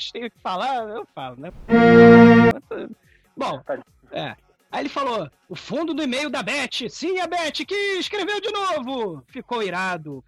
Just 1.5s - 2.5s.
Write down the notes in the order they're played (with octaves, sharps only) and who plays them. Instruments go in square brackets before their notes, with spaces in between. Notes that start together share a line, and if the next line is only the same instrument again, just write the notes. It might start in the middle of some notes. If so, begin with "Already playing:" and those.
[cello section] A#2 F3 A#3 A#4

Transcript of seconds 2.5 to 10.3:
Mas Bom, tá é. Aí ele falou: o fundo do e-mail da Beth. Sim, a Beth que escreveu de novo. Ficou irado.